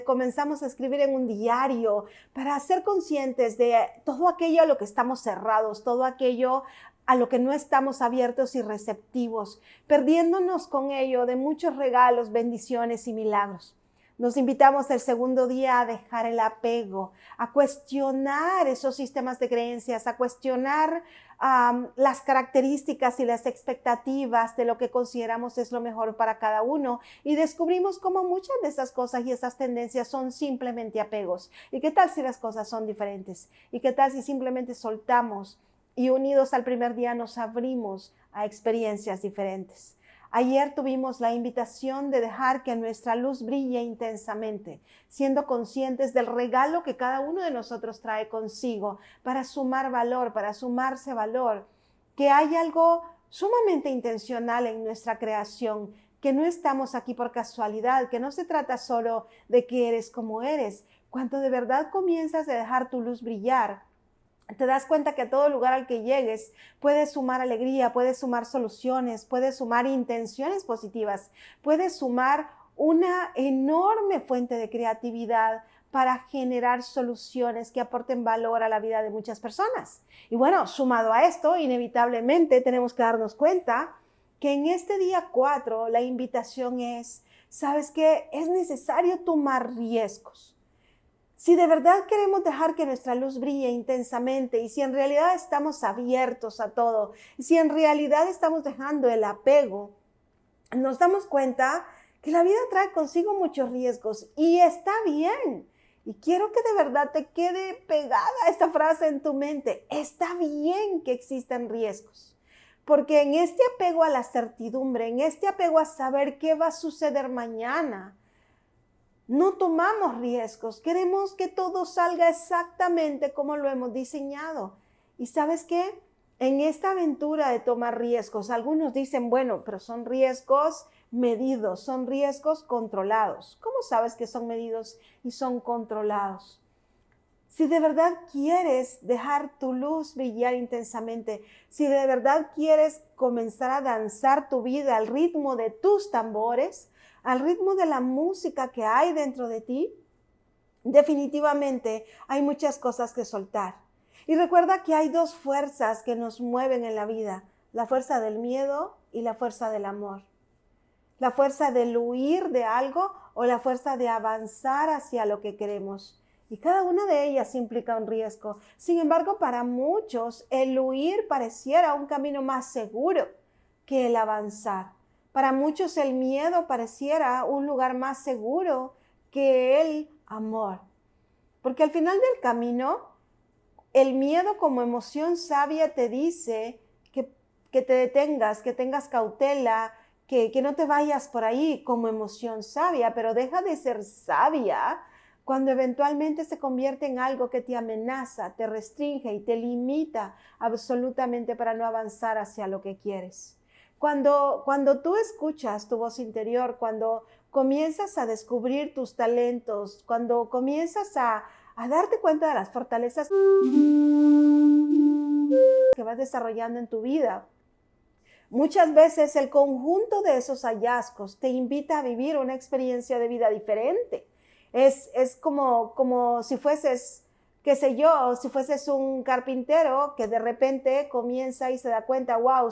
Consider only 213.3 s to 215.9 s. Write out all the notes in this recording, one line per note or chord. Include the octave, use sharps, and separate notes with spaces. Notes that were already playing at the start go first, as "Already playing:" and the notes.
Already playing: G4
C4
D4
E4
D4
C5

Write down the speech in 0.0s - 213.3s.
comenzamos a escribir en un diario para ser conscientes de todo aquello a lo que estamos cerrados, todo aquello a lo que no estamos abiertos y receptivos, perdiéndonos con ello de muchos regalos, bendiciones y milagros. Nos invitamos el segundo día a dejar el apego, a cuestionar esos sistemas de creencias, a cuestionar las características y las expectativas de lo que consideramos es lo mejor para cada uno y descubrimos cómo muchas de esas cosas y esas tendencias son simplemente apegos. ¿Y qué tal si las cosas son diferentes? ¿Y qué tal si simplemente soltamos y unidos al primer día nos abrimos a experiencias diferentes. Ayer tuvimos la invitación de dejar que nuestra luz brille intensamente, siendo conscientes del regalo que cada uno de nosotros trae consigo para sumar valor, para sumarse valor, que hay algo sumamente intencional en nuestra creación, que no estamos aquí por casualidad, que no se trata solo de que eres como eres, cuando de verdad comienzas a dejar tu luz brillar, te das cuenta que a todo lugar al que llegues puedes sumar alegría, puedes sumar soluciones, puedes sumar intenciones positivas, puedes sumar una enorme fuente de creatividad para generar soluciones que aporten valor a la vida de muchas personas. Y bueno, sumado a esto, inevitablemente tenemos que darnos cuenta que en este día 4 la invitación es, ¿sabes qué? Es necesario tomar riesgos. Si de verdad queremos dejar que nuestra luz brille intensamente y si en realidad estamos abiertos a todo, si en realidad estamos dejando el apego, nos damos cuenta que la vida trae consigo muchos riesgos y está bien. Y quiero que de verdad te quede pegada esta frase en tu mente. Está bien que existan riesgos. Porque en este apego a la certidumbre, en este apego a saber qué va a suceder mañana, no tomamos riesgos, queremos que todo salga exactamente como lo hemos diseñado. ¿Y sabes qué? En esta aventura de tomar riesgos, algunos dicen, bueno, pero son riesgos medidos, son riesgos controlados. ¿Cómo sabes que son medidos y son controlados? Si de verdad quieres dejar tu luz brillar intensamente, si de verdad quieres comenzar a danzar tu vida al ritmo de tus tambores, al ritmo de la música que hay dentro de ti, definitivamente hay muchas cosas que soltar. Y recuerda que hay dos fuerzas que nos mueven en la vida, la fuerza del miedo y la fuerza del amor. La fuerza del huir de algo o la fuerza de avanzar hacia lo que queremos. Y cada una de ellas implica un riesgo. Sin embargo, para muchos el huir pareciera un camino más seguro que el avanzar. Para muchos el miedo pareciera un lugar más seguro que el amor. Porque al final del camino, el miedo como emoción sabia te dice que, te detengas, que tengas cautela, que, que no te vayas por ahí como emoción sabia, pero deja de ser sabia cuando eventualmente se convierte en algo que te amenaza, te restringe y te limita absolutamente para no avanzar hacia lo que quieres. Cuando, cuando tú escuchas tu voz interior, cuando comienzas a descubrir tus talentos, cuando comienzas a, darte cuenta de las fortalezas